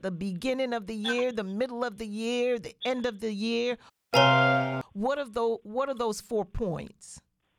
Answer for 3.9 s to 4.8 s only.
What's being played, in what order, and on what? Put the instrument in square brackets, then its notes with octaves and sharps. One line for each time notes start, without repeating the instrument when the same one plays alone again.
[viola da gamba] C3 [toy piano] B4 C#5 [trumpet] F5 [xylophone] G#5 A#5 C6